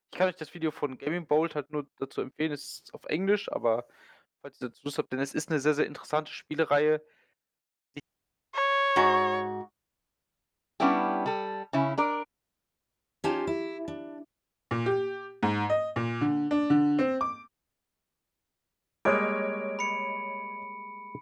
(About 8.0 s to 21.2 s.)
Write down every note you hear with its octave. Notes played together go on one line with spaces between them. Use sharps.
C#5
G#2 F#4
G3 B3 C#4 D4 E4 G4
G3 A4
C#3 C#4 E4
D4 A#4 D5
C#4 D#4 F4 G4 G#5 A5
E4
D4
A#2
G4
G#2
D#5
A#2
D3
D4
D3
C4
D6
G3 G#3 A#3 C#5 D#5 D7
B5 C#7